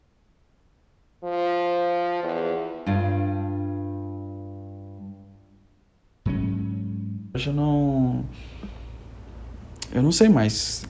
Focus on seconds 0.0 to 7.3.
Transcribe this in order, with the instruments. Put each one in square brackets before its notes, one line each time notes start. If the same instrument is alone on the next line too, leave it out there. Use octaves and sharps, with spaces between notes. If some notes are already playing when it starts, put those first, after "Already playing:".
[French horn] F3
E2
[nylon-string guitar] G2 F4
[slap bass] G#2 F#3 C#4